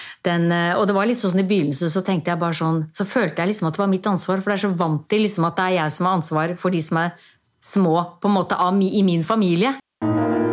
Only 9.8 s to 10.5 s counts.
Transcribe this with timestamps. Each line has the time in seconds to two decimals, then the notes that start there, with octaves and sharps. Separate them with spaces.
10.02 A2 D#4
10.17 A#3 F4
10.31 A#3